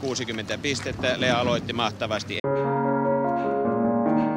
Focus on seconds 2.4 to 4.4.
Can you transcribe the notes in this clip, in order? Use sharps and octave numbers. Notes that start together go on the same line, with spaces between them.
C#3
A#3
C#4
C#4
F4
G#3
A#2
A#2
D#3